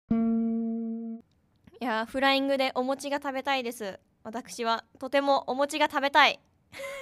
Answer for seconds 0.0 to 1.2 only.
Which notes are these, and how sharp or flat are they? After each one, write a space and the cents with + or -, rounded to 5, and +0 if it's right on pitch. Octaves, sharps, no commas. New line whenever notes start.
A#3 -40